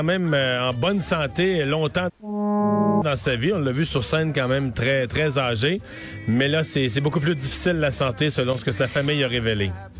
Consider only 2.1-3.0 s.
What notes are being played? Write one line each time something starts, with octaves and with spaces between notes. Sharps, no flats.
G#3
A2 E3 G3